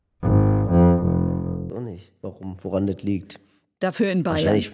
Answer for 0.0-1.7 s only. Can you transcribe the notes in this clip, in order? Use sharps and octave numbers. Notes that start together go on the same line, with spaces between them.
G#1
F2
F1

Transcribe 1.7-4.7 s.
auch nicht, warum, woran das liegt. Dafür in Bayern.